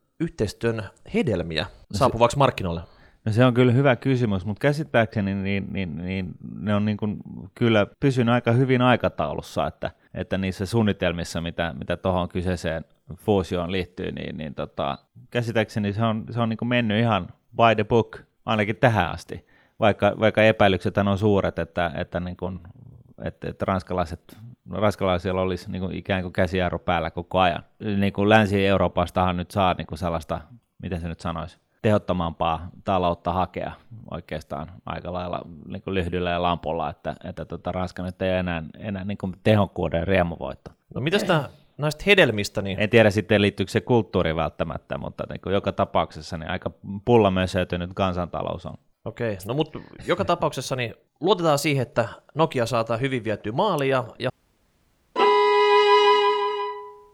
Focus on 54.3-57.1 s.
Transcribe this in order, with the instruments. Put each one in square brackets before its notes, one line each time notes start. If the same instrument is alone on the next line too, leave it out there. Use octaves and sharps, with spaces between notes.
[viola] G#4 B5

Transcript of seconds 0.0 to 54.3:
yhteistyön hedelmiä saapuvaksi markkinoille? No se on kyllä hyvä kysymys, mutta käsittääkseni niin, niin, niin ne on niin kuin kyllä pysynyt aika hyvin aikataulussa, että, että niissä suunnitelmissa, mitä, mitä tuohon kyseiseen fuusioon liittyy, niin, niin tota, käsittääkseni se on, se on niin kuin mennyt ihan by the book ainakin tähän asti, vaikka, vaikka epäilykset on suuret, että, että, niin kuin, että, että ranskalaiset ranskalaisilla olisi niin kuin ikään kuin käsijarru päällä koko ajan. Niin kuin Länsi-Euroopastahan nyt saa niin kuin sellaista, miten se nyt sanoisi, tehottomampaa taloutta hakea oikeastaan aika lailla niin kuin lyhdyllä ja lampulla, että, että tota, Ranska nyt ei enää, enää niin kuin tehokkuuden riemuvoitto. No mitäs tää, näistä hedelmistä, niin En tiedä sitten liittyykö se kulttuuri välttämättä, mutta niin kuin joka tapauksessa niin aika pulla nyt kansantalous on. Okei, no mutta joka tapauksessa niin luotetaan siihen, että Nokia saataa hyvin vietyä maaliin ja,